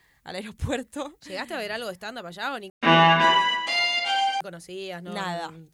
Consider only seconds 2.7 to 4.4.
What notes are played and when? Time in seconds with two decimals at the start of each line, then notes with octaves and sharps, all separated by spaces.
2.83 E3
3.22 B5
3.67 F5
4.06 G5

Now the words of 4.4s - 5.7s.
conocías? No, Nada. Cero.